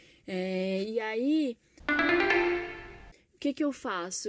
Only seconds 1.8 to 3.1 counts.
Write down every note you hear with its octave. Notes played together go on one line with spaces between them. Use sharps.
D4
E4
F4
G4
F4 A4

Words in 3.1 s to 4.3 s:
o que, que eu faço?